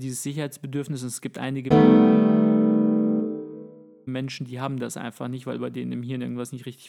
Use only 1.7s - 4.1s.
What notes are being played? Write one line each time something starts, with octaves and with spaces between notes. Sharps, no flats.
D#3 G3 A3 B3